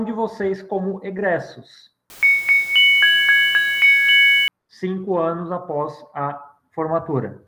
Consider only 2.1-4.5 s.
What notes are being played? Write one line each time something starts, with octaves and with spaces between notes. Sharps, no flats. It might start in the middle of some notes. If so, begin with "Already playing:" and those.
C#7
C#7
F#7
G#6
G#6
G#6
C#7
F#7